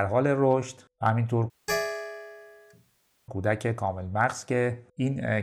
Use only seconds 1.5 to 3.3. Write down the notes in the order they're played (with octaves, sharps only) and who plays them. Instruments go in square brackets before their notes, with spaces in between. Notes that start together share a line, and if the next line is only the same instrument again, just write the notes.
[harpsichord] G#4 D5 E5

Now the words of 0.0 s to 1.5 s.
حال رشد همینطور